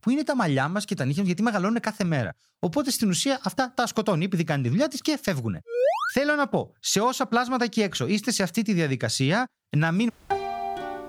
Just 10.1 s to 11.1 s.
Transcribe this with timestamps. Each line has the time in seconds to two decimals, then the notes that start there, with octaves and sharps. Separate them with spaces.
10.30 A#3 G4
10.77 D4 F#4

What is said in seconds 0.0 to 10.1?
Που είναι τα μαλλιά μας και τα νύχια μας, γιατί μεγαλώνουν κάθε μέρα. Οπότε στην ουσία αυτά τα σκοτώνει, επειδή κάνει τη δουλειά της και φεύγουν. Θέλω να πω, σε όσα πλάσματα εκεί έξω είστε σε αυτή τη διαδικασία, να μην